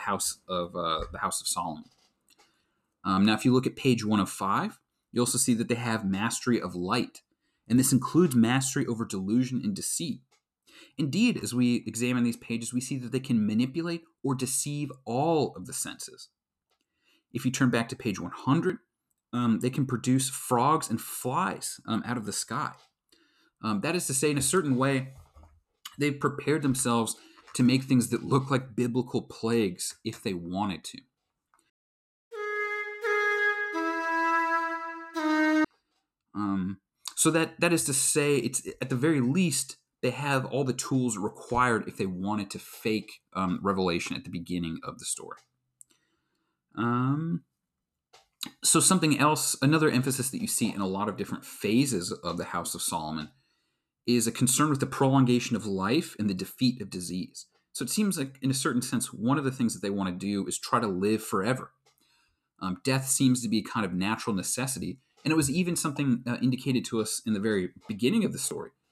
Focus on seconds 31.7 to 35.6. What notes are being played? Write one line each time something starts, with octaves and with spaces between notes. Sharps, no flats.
A#4
G#4
A#4
G#4
E4
E4
D#4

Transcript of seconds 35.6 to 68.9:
Um, so that that is to say, it's at the very least they have all the tools required if they wanted to fake um, revelation at the beginning of the story. Um, so something else, another emphasis that you see in a lot of different phases of the House of Solomon is a concern with the prolongation of life and the defeat of disease. So it seems like, in a certain sense, one of the things that they want to do is try to live forever. Um, death seems to be a kind of natural necessity, and it was even something uh, indicated to us in the very beginning of the story